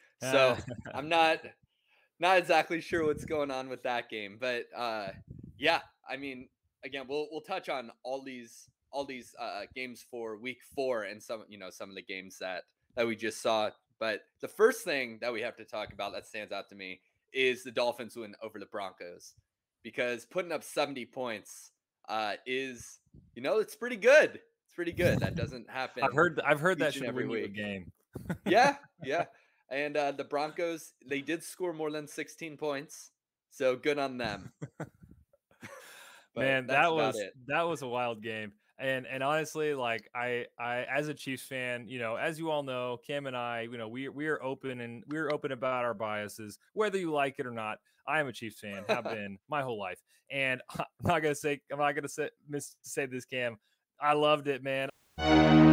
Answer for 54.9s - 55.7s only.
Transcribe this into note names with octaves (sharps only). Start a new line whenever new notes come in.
D#2 D#3 F#5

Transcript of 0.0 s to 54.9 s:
So I'm not not exactly sure what's going on with that game, but uh, yeah, I mean, again, we'll we'll touch on all these all these uh, games for Week Four and some you know some of the games that that we just saw. But the first thing that we have to talk about that stands out to me is the Dolphins win over the Broncos because putting up 70 points uh, is you know it's pretty good pretty good. That doesn't happen. I've heard I've heard that every week. game. yeah, yeah. And uh, the Broncos, they did score more than 16 points, so good on them. Man, that was that was a wild game. And and honestly, like I I as a Chiefs fan, you know, as you all know, Cam and I, you know, we we are open and we're open about our biases, whether you like it or not. I am a Chiefs fan, have been my whole life, and I'm not gonna say I'm not gonna say miss say this, Cam. I loved it, man.